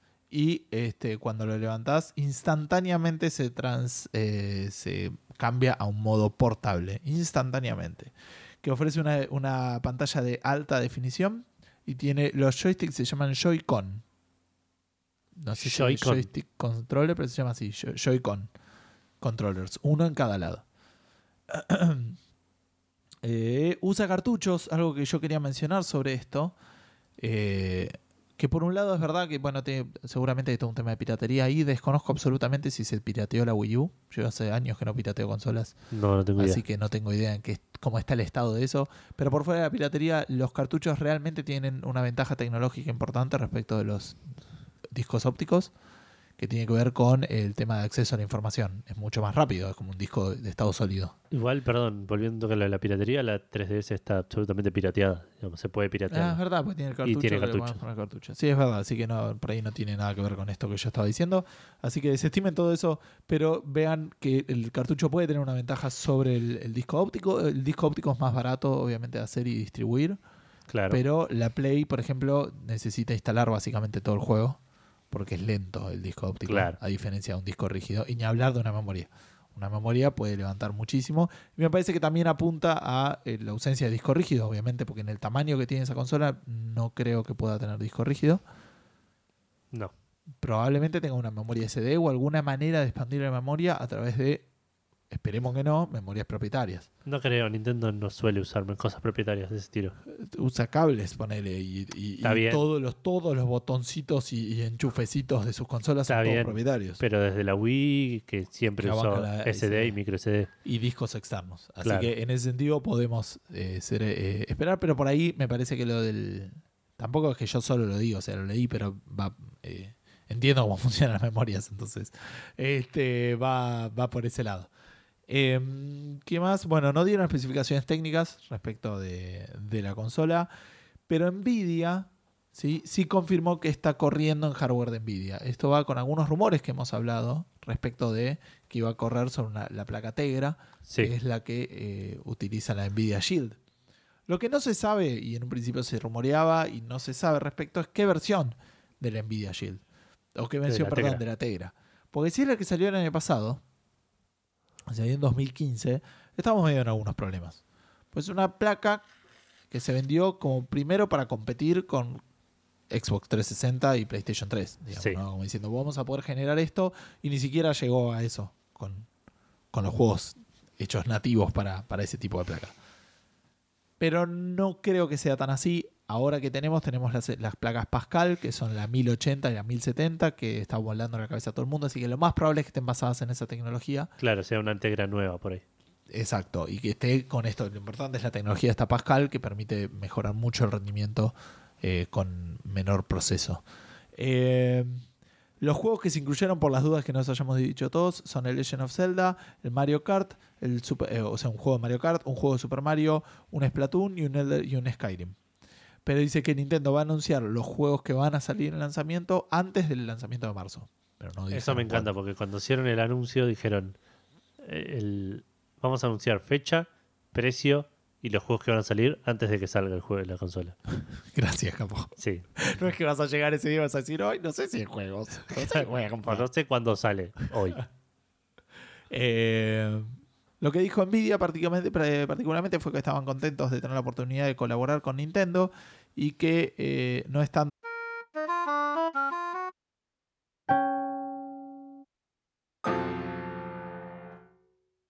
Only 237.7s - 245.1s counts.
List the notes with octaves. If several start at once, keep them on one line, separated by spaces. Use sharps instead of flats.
A#4
D#4
F4
D4
E4
C#4
F4
F#4
C#4 G5
B1 F2 F3 C4 A4 D#6